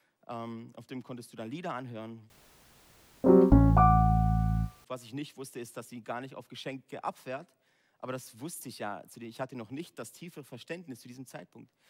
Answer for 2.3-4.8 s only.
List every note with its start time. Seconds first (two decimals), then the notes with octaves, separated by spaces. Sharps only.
3.24 F#3 G3 C4
3.52 A1 C#4
3.77 F#5 D6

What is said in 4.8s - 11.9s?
Was ich nicht wusste, ist, dass sie gar nicht auf Geschenke abfährt. Aber das wusste ich ja. Ich hatte noch nicht das tiefe Verständnis zu diesem Zeitpunkt.